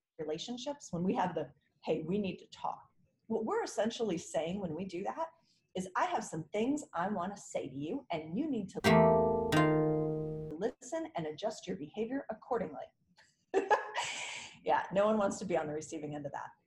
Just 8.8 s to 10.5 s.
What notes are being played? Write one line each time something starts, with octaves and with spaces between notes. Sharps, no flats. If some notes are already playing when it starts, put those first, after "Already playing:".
E2 A3 A#3 G4
D#3 F4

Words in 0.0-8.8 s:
relationships. When we have the, hey, we need to talk. What we're essentially saying when we do that is, I have some things I want to say to you, and you need to